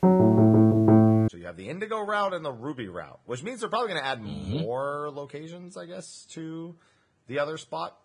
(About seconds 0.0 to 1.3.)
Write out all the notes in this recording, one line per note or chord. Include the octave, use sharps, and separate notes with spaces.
F#3
A2
A2
A2
A2
A2